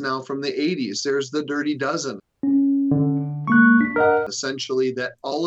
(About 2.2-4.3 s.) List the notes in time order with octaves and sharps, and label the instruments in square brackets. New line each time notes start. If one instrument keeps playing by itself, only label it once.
[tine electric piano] C#4
[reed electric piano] D3
[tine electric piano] G#3 A#3 F#6 [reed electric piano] C#6
[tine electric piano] D4 B6
[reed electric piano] A#4 D#5 F#5 [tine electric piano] F6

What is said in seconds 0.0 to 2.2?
now from the 80s, there's the Dirty Dozen,